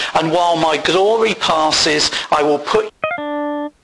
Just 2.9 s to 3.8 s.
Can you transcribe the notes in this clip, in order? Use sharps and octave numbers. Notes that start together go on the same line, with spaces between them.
D#5
F5
D4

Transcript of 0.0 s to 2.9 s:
and while my glory passes, I will put